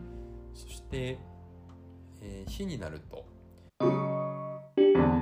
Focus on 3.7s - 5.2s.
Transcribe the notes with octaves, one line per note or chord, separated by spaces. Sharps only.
C#3 F#3 D#5 C#6
D4 G4
E2 D3 C4